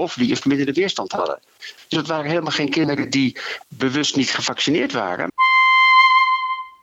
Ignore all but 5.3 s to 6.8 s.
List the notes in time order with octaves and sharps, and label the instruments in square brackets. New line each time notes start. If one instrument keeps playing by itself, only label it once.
[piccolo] C6